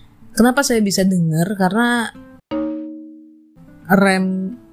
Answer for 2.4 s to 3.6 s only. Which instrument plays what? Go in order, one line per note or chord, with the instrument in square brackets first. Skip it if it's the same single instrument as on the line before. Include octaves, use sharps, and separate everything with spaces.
[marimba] A#3 D#4 C#5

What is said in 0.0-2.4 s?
Kenapa saya bisa dengar karena